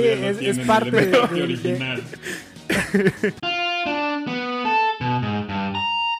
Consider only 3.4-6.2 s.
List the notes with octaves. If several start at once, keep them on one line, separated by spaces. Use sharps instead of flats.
F4
D4
B3
A4
B2
G#2
G2
A#5